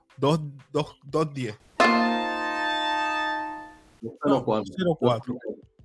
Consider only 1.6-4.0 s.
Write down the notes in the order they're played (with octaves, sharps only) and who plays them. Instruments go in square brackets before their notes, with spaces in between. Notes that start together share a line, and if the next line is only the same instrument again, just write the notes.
[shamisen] A#3 E5 [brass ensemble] D#4 A5 [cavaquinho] F4 C5 D#6